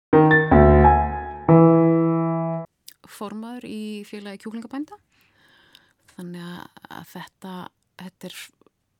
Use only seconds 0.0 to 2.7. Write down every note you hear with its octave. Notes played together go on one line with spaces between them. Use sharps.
D#3
A6
D2
G#5
E3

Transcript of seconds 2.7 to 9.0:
formaður í félagi kjúklingabænda. Þannig að, þetta þetta er